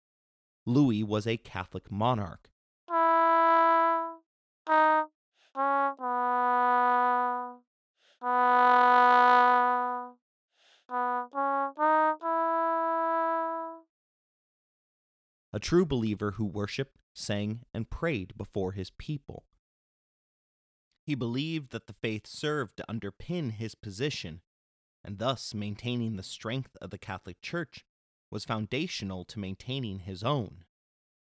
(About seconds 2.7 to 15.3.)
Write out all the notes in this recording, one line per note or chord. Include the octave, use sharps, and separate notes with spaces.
E4
D#4
C#4
B3
B3
B3
C#4
D#4
E4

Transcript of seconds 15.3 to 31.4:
a true believer who worshiped, sang, and prayed before his people. He believed that the faith served to underpin his position, and thus maintaining the strength of the Catholic Church was foundational to maintaining his own.